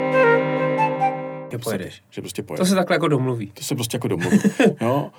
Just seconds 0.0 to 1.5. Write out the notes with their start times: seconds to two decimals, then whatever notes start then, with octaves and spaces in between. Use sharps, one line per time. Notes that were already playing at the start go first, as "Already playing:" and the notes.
Already playing: D#3 G3 C4
0.12 C5
0.23 A#4
0.57 C5
0.78 A5
1.00 G5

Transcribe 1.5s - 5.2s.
Že pojedeš. Že prostě pojedu. To se takhle jako domluví. To se prostě jako domluví. jo?